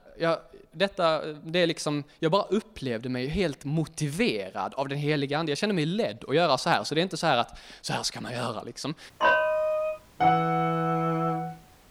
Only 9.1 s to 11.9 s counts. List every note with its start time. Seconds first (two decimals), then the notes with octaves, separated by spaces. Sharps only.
9.21 C#5 D#5 B5 C6
10.20 E3 F#5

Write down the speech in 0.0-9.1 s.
jag, detta, det är liksom, jag bara upplevde mig helt motiverad av den heliga Ande. Jag kände mig ledd att göra så här, så det är inte så här att så här ska man göra liksom.